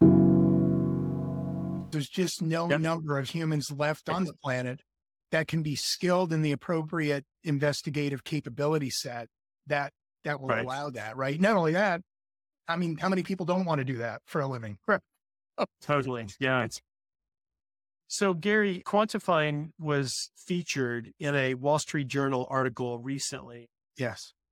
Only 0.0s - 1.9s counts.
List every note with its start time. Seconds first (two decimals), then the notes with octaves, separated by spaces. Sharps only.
0.01 F#2 C#3 E3 F#3 B3